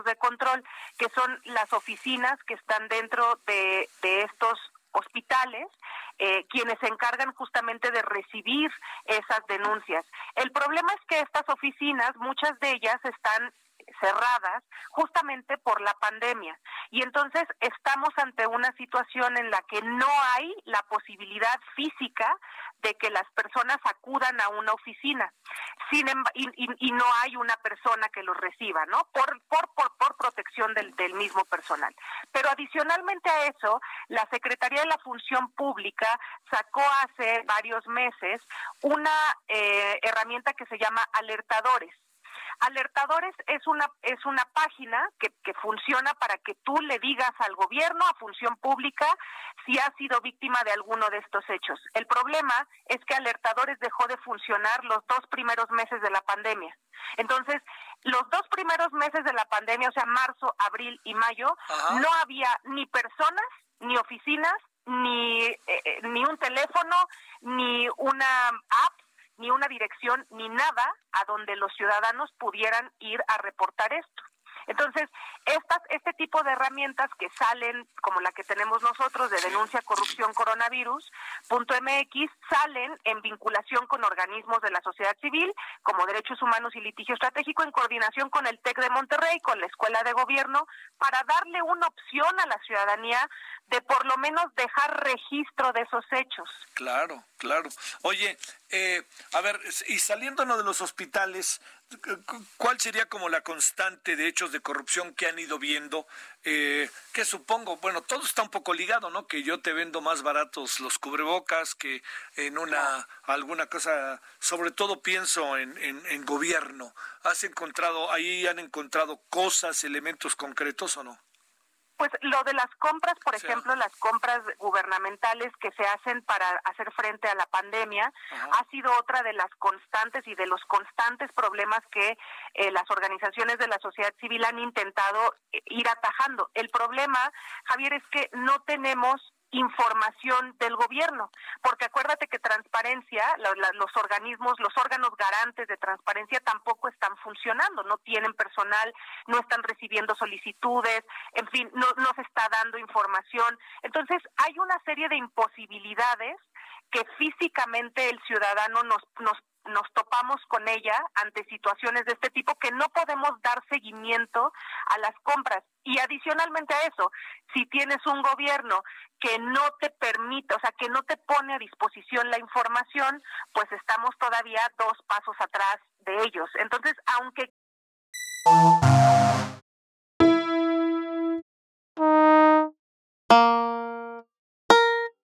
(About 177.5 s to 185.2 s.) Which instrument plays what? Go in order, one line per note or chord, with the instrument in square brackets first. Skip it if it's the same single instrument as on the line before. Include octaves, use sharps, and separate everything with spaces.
[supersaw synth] B6
[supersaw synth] E3 [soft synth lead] A5
[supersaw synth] G#2 C3 [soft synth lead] F5
[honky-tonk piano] E4
[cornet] D#4
[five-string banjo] A#3
A#4